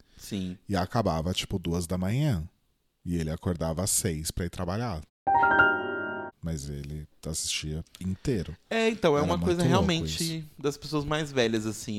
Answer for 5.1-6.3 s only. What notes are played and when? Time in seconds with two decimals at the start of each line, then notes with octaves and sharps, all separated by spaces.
5.27 G5
5.34 A#5
5.43 F6
5.51 G6
5.59 F6